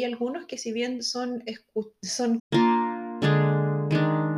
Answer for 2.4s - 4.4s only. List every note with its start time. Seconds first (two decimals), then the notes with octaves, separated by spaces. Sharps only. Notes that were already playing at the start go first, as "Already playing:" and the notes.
2.52 A#3 D4 F4 A#4
3.22 D3 G#3 D4 G#4
3.91 D#3 G#3 D4